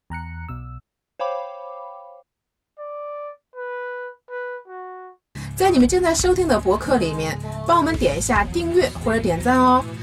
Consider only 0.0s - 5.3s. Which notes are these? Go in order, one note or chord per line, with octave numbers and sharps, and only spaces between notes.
E2 A#5 F#6 C#7
B1 B2 E6
C5 C#5 F5 G5 B5 D6
D5
B4
B4
F#4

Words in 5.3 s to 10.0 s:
在你们正在收听的博客里面，帮我们点一下订阅或者点赞哦，